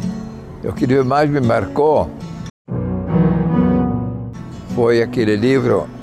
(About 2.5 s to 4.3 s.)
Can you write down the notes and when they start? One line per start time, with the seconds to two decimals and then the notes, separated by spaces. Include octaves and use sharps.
2.68 B1 F#2
3.08 C2 F#2 A#2 D#3 E3 F#3
3.50 F#1 C2 F#2 C#3 B3
3.84 A#2